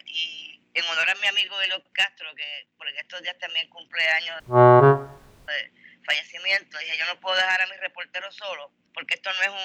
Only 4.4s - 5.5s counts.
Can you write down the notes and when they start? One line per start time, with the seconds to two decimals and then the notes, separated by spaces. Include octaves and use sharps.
4.49 B2
4.81 C#3